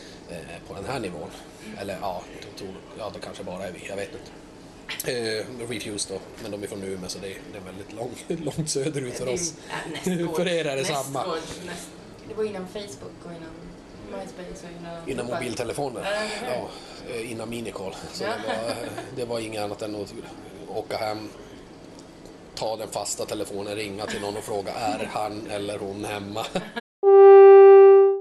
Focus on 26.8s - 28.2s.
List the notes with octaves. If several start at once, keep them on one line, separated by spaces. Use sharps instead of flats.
G4